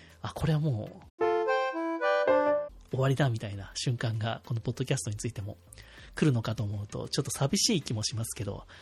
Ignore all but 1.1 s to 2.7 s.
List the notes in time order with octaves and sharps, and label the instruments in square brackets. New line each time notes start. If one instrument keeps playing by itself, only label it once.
[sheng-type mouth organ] F4 [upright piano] A4
[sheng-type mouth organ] C5 G5
E4
B4 D5 G5
[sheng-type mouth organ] D4 [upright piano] C5
[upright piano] D5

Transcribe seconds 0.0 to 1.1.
あ、これはも